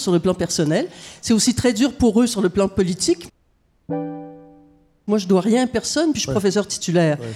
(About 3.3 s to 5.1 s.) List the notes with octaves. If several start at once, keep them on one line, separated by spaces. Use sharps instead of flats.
E3 D4 B4 D5 G5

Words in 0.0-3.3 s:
sur le plan personnel. C'est aussi très dur pour eux sur le plan politique.